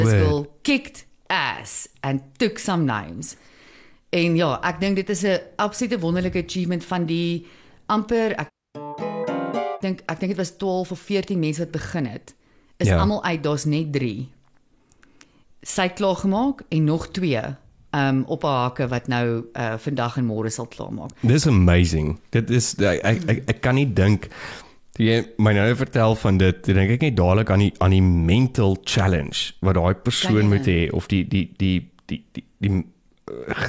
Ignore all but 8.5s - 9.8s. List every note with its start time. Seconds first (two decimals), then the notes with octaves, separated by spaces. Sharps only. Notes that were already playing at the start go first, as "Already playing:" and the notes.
8.75 D3
8.98 E3 G#3 B4
9.27 D#3 F3 G3 C4 C#4 F4
9.54 G4 G#4 C5 D5 F5 F#5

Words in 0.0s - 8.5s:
word. girl kicked ass and took some names. En ja, ek dink dit is 'n absolute wonderlike achievement van die amper, ek